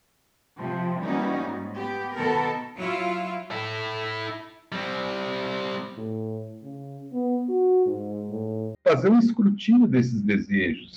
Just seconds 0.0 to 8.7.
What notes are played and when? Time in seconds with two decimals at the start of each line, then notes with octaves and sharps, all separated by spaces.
0.60 C3 F3
1.01 E3 G3 A#3 C#4 D#4 F#4
1.38 G#2
1.77 B3 G4
2.16 B2 D#3 B3 A4 A#4
2.77 F#3 E4 F4
3.51 E4 A4
4.72 G3 C4
5.97 A2
6.63 C#3
7.13 B3
7.49 F#4
7.86 G#2
8.30 A2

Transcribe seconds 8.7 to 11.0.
fazer um escrutínio desses desejos